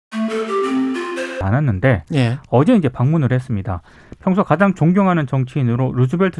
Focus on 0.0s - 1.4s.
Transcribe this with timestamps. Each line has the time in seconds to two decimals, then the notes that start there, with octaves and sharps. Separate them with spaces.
0.12 A3
0.29 A4
0.48 G4
0.63 C4
0.95 F4
1.16 C5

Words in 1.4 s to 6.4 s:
않았는데 예. 어제 이제 방문을 했습니다. 평소 가장 존경하는 정치인으로 루즈벨트